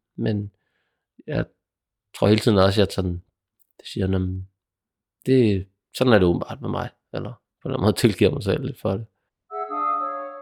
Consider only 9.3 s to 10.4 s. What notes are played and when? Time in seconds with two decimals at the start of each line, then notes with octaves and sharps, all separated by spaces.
9.51 G#4 E5 F#5 E6
9.69 D4 F5 D#6 E6
10.00 C#5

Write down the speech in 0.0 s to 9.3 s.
Men jeg tror hele tiden også, at jeg sådan, det siger, "Nå, det, sådan er det åbenbart med mig. Eller på den måde tilgiver mig selv lidt for det.